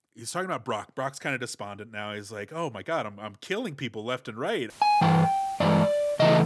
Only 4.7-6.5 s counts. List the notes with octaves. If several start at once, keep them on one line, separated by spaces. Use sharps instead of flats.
G#5
G2 E3 G5
G2 E3 G#3 D5
C#3 E3 A3 D#5